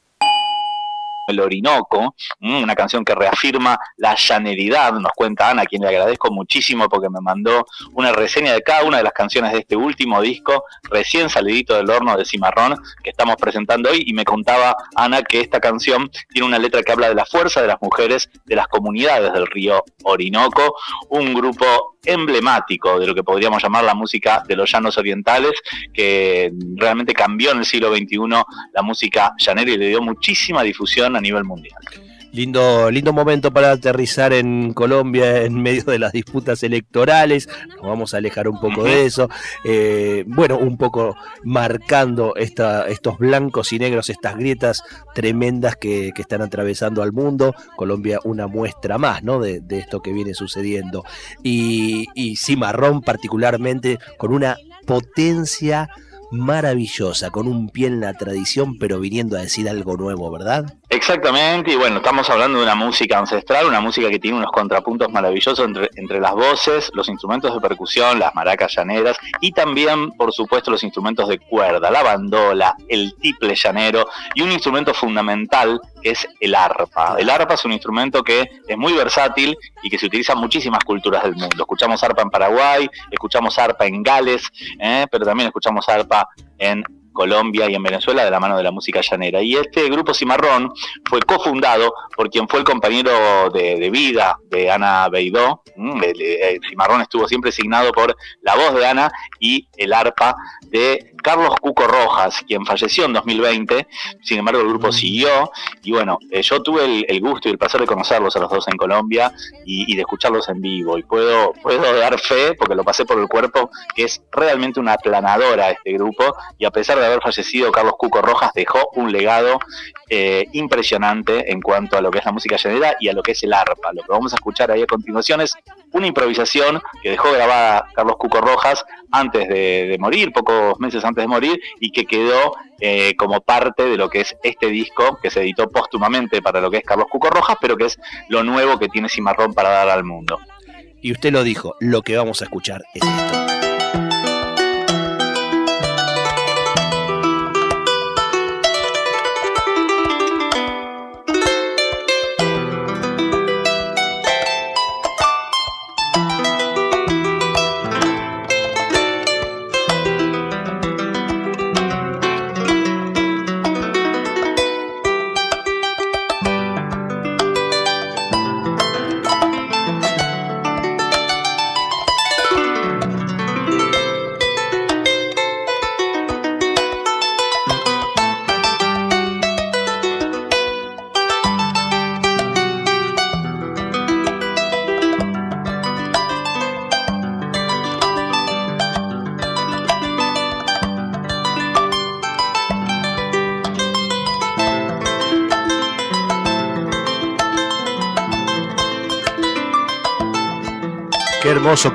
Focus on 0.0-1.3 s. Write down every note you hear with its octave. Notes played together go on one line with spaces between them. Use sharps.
G#5 F#7